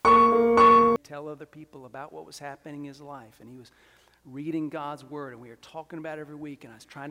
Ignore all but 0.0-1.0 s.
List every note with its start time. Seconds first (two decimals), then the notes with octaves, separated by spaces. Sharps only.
0.05 A#3 C#6
0.32 A#3
0.57 A#3 C#6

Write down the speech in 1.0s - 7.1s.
tell other people about what was happening in his life. And he was reading God's Word. And we were talking about every week. And I was trying